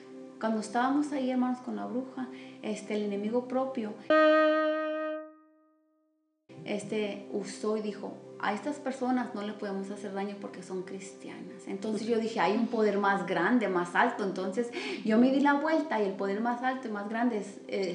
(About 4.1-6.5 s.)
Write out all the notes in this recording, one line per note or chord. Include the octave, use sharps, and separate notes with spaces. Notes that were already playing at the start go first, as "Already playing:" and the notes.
Already playing: D#4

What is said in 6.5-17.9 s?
este, usó y dijo, a estas personas no le podemos hacer daño porque son cristianas. Entonces yo dije, hay un poder más grande, más alto. Entonces yo me di la vuelta y el poder más alto y más grande es eh,